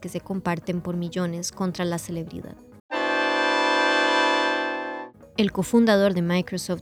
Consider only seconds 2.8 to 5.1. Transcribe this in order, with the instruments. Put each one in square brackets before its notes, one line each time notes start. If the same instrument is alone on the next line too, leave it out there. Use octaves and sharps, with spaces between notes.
[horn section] B2 D4 E4 C5 G5 A5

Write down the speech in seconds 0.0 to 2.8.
que se comparten por millones contra la celebridad.